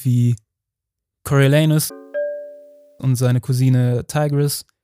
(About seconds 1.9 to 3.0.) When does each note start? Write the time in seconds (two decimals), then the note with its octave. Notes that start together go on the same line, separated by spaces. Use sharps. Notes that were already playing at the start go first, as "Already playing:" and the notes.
Already playing: C#4 F#4 A4 C#5
2.14 D5